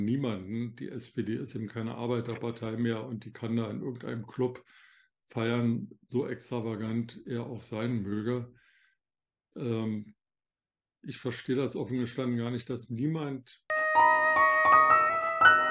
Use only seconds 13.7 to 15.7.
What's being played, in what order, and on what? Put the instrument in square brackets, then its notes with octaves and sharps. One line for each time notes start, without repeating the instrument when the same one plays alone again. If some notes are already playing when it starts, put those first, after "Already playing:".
Already playing: [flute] D#5
[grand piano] A#5
B5
C#6
C#6
D#6
E6
[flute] E5
[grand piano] E6
[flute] D#5 [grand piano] F#6